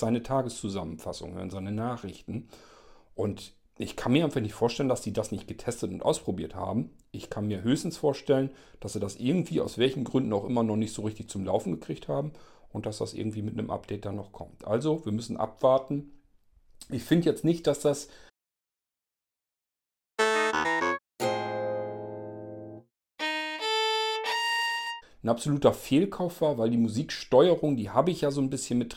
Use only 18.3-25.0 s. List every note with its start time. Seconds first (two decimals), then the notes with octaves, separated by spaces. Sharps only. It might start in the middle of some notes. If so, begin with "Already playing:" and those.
20.19 A3
20.34 D#4
20.53 D#2 B3
20.65 E3 A#5
20.81 F2 C#5
21.20 F2 A2 G#3 G#4 C5
23.19 D#4
23.60 A4
24.25 A#5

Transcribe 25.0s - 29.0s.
ein absoluter Fehlkauf war, weil die Musiksteuerung, die habe ich ja so ein bisschen mit